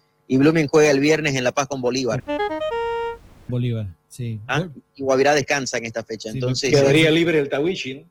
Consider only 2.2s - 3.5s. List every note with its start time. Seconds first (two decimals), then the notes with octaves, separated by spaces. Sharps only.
2.28 D4
2.39 G#4
2.50 D#4
2.60 D#5
2.71 A#4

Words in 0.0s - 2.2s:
y Blooming juega el viernes en La Paz con Bolívar.